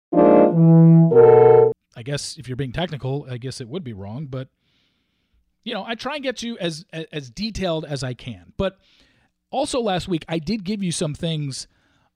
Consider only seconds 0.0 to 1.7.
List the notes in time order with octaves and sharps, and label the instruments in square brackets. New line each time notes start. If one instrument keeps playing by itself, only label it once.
[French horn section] F3 G#3 A#3 D4 D#4 F4
E3
B2 A4 A#4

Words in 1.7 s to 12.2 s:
I guess if you're being technical, I guess it would be wrong. But you know, I try and get you as as detailed as I can. But also last week I did give you some things